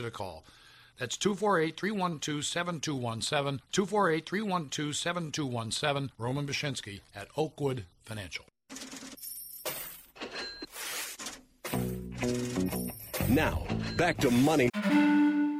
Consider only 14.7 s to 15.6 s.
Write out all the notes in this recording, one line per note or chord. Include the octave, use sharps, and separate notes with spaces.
G#3
G3
D4